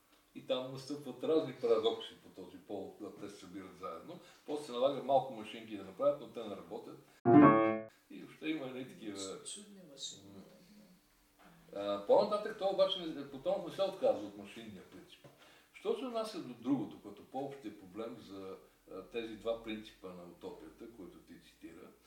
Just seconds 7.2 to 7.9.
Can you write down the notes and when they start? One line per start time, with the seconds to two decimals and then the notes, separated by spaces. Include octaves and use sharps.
7.25 A#2
7.34 D3
7.42 A2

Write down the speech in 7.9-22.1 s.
И въобще има едни такива... Чудни машини. По-нататък това обаче Платонов не се отказва от машинния принцип. Що се отнася до другото, което по-общия проблем за тези два принципа на утопията, които ти цитира,